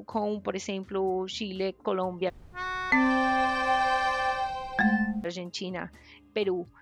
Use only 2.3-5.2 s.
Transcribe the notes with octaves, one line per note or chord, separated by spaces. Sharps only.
F#4
C4 C5 D5 G5
G#3 A3 A5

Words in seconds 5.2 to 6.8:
Argentina, Peru,